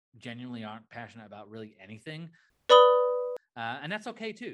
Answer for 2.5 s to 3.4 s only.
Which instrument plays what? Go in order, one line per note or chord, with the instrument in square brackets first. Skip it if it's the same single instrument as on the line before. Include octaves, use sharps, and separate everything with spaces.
[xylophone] B4 D5 B5 D#6 G7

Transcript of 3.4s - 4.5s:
Uh, and that's okay too.